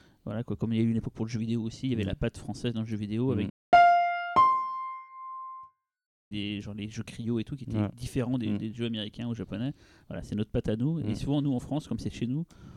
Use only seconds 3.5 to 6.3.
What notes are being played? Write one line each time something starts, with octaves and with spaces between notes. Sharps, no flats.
F5
C6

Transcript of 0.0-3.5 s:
Voilà, quoi. Comme il y a eu une époque pour le jeu vidéo aussi, il y avait Mm. la patte française dans le jeu vidéo avec Mm.